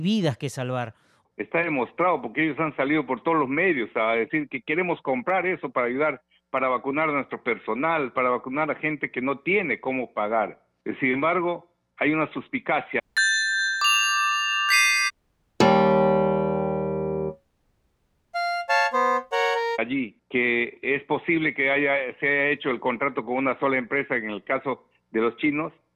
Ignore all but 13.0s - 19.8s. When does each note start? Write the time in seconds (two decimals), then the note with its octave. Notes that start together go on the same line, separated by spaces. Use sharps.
13.17 G6 A6
13.81 D6 F7
14.69 G6 B6 C7 D#7
15.60 D#2 G3
18.35 F5
18.69 C#5 F5 A5
18.93 B3 C5
19.32 A#4 C#5 F#5
19.54 A#4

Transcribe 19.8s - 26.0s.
allí que es posible que haya, se haya hecho el contrato con una sola empresa en el caso de los chinos